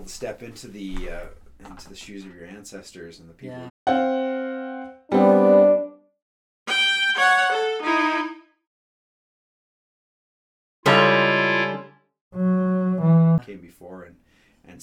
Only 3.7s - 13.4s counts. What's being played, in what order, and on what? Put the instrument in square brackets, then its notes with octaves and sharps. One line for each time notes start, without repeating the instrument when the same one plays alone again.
[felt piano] C4 F5 F#5
[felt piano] G3 C4 [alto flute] B3 [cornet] D4
[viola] G5
C#5 F#5
A4
D#4 E4
[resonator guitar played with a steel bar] C#3 G3 C#4 [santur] G#3 A4 [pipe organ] E4 F4
[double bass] F#3
E3